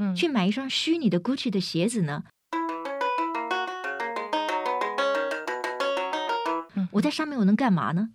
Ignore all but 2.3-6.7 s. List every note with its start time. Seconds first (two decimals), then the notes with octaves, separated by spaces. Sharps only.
2.53 E4
2.69 E3
2.85 C#4
3.01 B4
3.18 E4
3.35 A#3
3.51 F#4
3.67 F#4
3.84 C#3
4.00 A#3
4.16 G#3
4.33 D#4
4.49 F#3
4.66 B3
4.81 G#3
4.98 C#4
5.15 D#3
5.31 D#3
5.47 B2
5.64 B2
5.80 C#4
5.97 F#3
6.13 D#4
6.29 A#4
6.46 E3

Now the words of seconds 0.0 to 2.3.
去买一双虚拟的 Gucci 的鞋子呢？